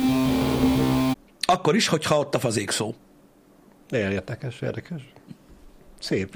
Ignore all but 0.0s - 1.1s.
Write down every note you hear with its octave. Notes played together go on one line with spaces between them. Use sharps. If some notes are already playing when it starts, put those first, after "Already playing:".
Already playing: C4
C3
D2
C3
C2 C4
C3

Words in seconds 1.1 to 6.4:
Akkor is, hogyha ott a fazék szó. Érdekes, érdekes. Szép.